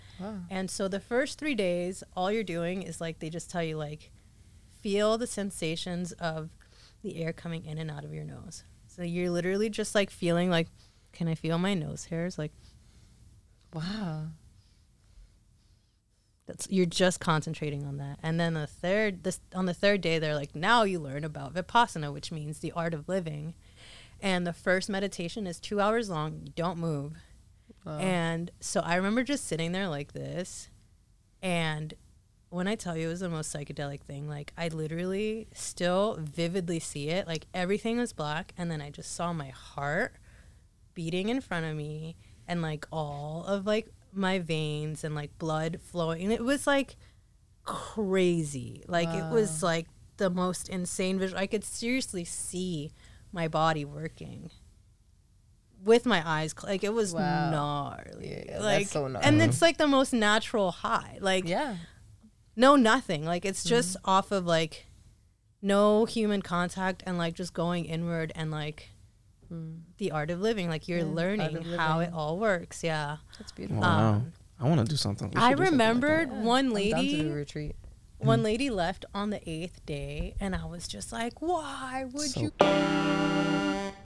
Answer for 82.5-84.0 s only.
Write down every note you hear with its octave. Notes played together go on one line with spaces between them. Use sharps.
E3 G3 D4 D5 F6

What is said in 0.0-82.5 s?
Wow. And so the first three days, all you're doing is like they just tell you like feel the sensations of the air coming in and out of your nose. So you're literally just like feeling like, can I feel my nose hairs? Like, Wow. That's you're just concentrating on that. And then the third this on the third day they're like now you learn about vipassana which means the art of living. And the first meditation is 2 hours long, you don't move. And so I remember just sitting there like this and when I tell you it was the most psychedelic thing, like I literally still vividly see it. Like everything was black and then I just saw my heart beating in front of me and like all of like my veins and like blood flowing. And it was like crazy. Like it was like the most insane visual. I could seriously see my body working with my eyes. cl- Like it was Wow. gnarly. Yeah, that's like so and it's like the most natural high. Like Yeah. no nothing. Like it's just Mm-hmm. off of like no human contact and like just going inward and like the art of living. Like you're Mm. Yeah, learning of how it all works. Yeah. That's beautiful. Wow. Um, I want to do something. We I should do something like remembered that. one I'm down to do lady retreat. One mm. lady left on the eighth day and I was just like, Why would So you